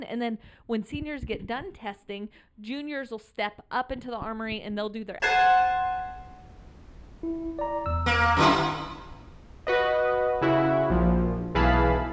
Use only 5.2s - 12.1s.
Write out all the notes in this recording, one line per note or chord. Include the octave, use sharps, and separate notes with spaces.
C5 F#5 G#5 A5
E4
D5 A#5
E2 E6
A#3
F#2 D3 E4
F#4 B4 D#5
C#3 E4 F#4
A#1 F3
B1 E3 G#4 F5 A5 B5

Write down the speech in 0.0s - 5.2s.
And then when seniors get done testing, juniors will step up into the armory and they'll do their